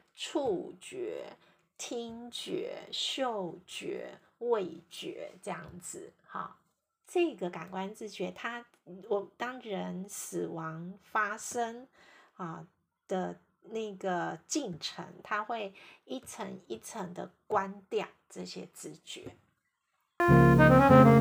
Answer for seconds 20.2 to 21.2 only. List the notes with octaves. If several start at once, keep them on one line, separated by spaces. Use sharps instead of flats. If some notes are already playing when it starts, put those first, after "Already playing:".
Already playing: F4
C#2 C#3 F3 A#3
D#4
C4
C#4
F2 C#3 A3 C4
A#3